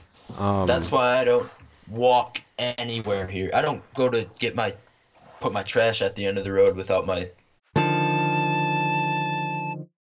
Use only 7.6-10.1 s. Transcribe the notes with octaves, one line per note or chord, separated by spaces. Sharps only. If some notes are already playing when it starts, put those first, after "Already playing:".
D3 D#3 F3 A5